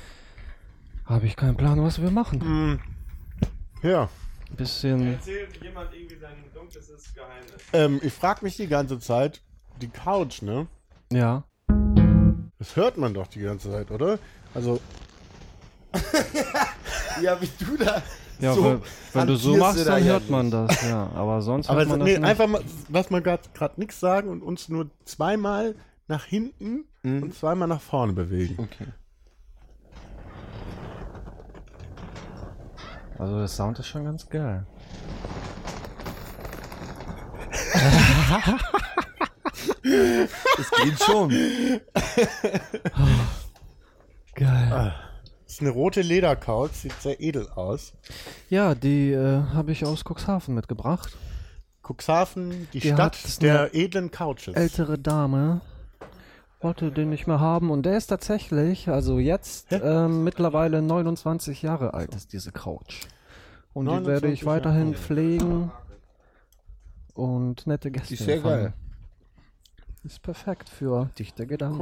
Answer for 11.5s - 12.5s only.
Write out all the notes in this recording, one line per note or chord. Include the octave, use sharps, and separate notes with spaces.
F#1 C2 G#3
G#2 E3 F3